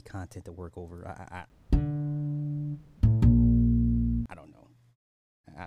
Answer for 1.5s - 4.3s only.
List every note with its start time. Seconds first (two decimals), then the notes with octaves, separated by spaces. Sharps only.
1.73 D3
3.03 A2
3.22 A#1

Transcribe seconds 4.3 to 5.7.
I don't know. I